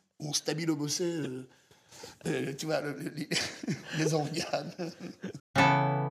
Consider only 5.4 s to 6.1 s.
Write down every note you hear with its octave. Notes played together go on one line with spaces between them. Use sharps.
C#3 E3 B3 E4 A4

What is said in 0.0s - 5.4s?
où on stabile au bosset, euh, euh, tu vois, le- le- les, les Orvianes.